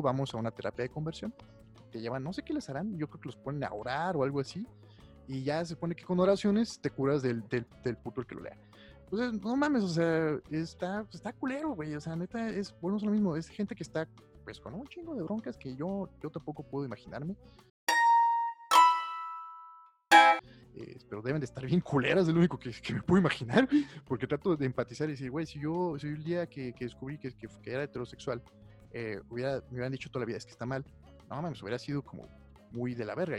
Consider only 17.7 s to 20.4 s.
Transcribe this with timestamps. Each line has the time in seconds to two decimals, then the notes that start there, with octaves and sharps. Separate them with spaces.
17.89 A#5
18.71 B5 C6 E6
20.12 C4 E4 G5 G#5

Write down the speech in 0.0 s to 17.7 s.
Vamos a una terapia de conversión. Te llevan, no sé qué les harán, yo creo que los ponen a orar o algo así y ya se supone que con oraciones te curas del, del, del puto el que lo lea. Entonces, no mames, o sea, está, está culero, güey. O sea, neta, es, bueno, es lo mismo. Es gente que está, pues, con un chingo de broncas que yo, yo tampoco puedo imaginarme.